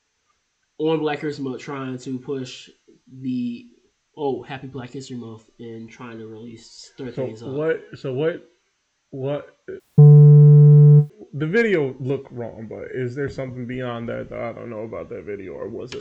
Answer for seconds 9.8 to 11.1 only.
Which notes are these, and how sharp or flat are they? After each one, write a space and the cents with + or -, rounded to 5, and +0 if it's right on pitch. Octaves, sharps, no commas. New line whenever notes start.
D3 +5